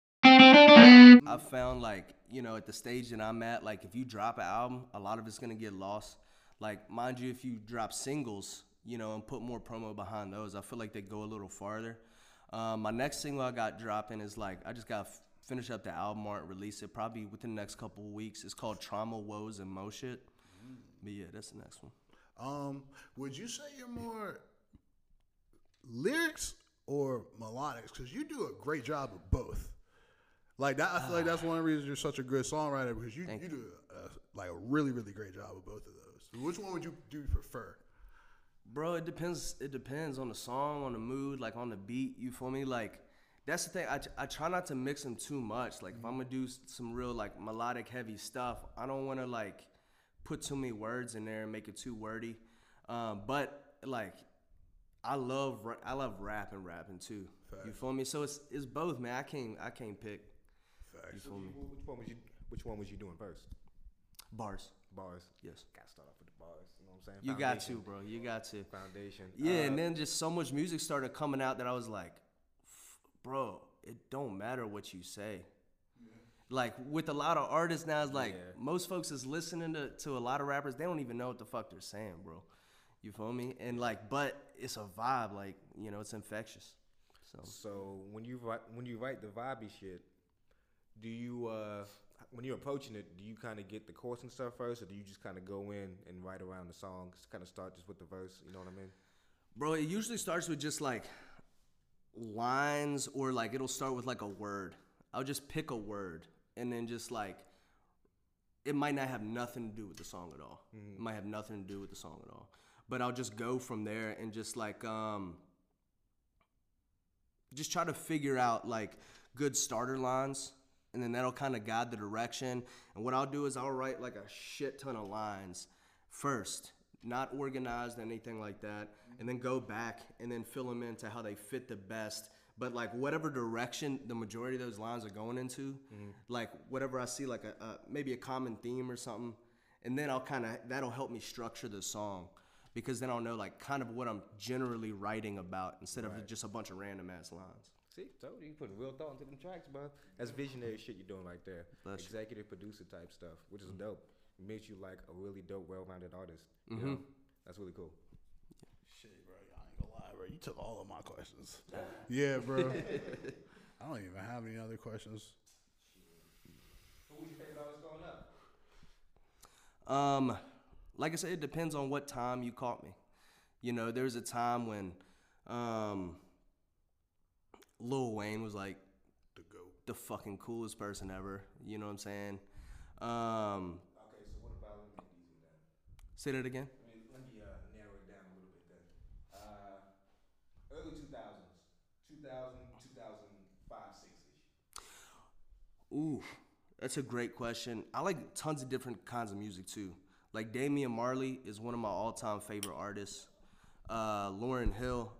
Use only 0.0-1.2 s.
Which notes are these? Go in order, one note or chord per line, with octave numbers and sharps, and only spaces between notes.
C4
C4
D4
D4
A#3
B3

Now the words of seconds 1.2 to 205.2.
I've found like, you know, at the stage that I'm at, like if you drop an album, a lot of it's gonna get lost. Like, mind you, if you drop singles, you know, and put more promo behind those, I feel like they go a little farther. Um, my next single I got dropping is like I just got finish up the album art, release it probably within the next couple of weeks. It's called Trauma, Woes, and Mo Shit. But yeah, that's the next one. Um, would you say you're more lyrics or melodics? Because you do a great job of both. Like that, I feel like that's one of the reasons you're such a good songwriter because you, you do a, like a really really great job of both of those. Which one would you do you prefer? Bro, it depends. It depends on the song, on the mood, like on the beat. You feel me? Like that's the thing. I, I try not to mix them too much. Like if I'm gonna do some real like melodic heavy stuff, I don't want to like put too many words in there and make it too wordy. Um, but like I love I love rap and rapping too. You feel me? So it's it's both, man. I can't I can't pick Facts. Which one was you? Which one was you doing first? bars. Bars. Yes. Gotta start off with the bars. You know what I'm saying? You got to, Foundation. bro. You got to. Foundation. Yeah, Uh, and then just so much music started coming out that I was like, "F- bro, it don't matter what you say. Like with a lot of artists now, it's like Yeah. most folks is listening to, to a lot of rappers, they don't even know what the fuck they're saying, bro. You feel me? And like, but it's a vibe, like, you know, it's infectious. So So when you write when you write the vibey shit, do you uh when you're approaching it, do you kind of get the chorus and stuff first, or do you just kind of go in and write around the songs, kind of start just with the verse? You know what I mean? Bro, it usually starts with just like lines or like it'll start with like a word. I'll just pick a word and then just like it might not have nothing to do with the song at all. It might have nothing to do with the song at all. But I'll just go from there and just like um just try to figure out like good starter lines and then that'll kind of guide the direction. And what I'll do is I'll write like a shit ton of lines first. Not organized, anything like that, and then go back and then fill them into how they fit the best. But like whatever direction the majority of those lines are going into, mm-hmm. like whatever I see, like a, a maybe a common theme or something, and then I'll kind of that'll help me structure the song because then I'll know like kind of what I'm generally writing about instead of just a bunch of random ass lines. See, told you, you put real thought into them tracks, bro. That's visionary shit you're doing right there. Bless you. Executive producer type stuff, which is mm-hmm. dope. It makes you like a really dope, well-rounded artist. Mm-hmm. You know? That's really cool. Shit, bro. I ain't gonna lie, bro. You took all of my questions. Yeah, bro. I don't even have any other questions. Who was your favorite artist growing up? Um, like I said, it depends on what time you caught me. You know, there was a time when um, Lil Wayne was like The goat. the fucking coolest person ever. You know what I'm saying? Um, Okay, so what about let me get these in then? Say that again. I mean, let me uh, narrow it down a little bit then. Uh, early 2000s, 2000, 2005, 6-ish. Ooh, that's a great question. I like tons of different kinds of music too. Like Damian Marley is one of my all-time favorite artists. Uh, Lauryn Hill.